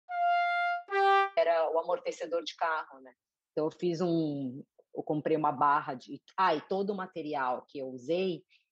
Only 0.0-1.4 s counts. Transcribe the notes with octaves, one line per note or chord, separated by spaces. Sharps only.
F5
G4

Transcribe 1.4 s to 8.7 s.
era o amortecedor de carro, né? Então eu fiz um, eu comprei uma barra de, ah, e todo o material que eu usei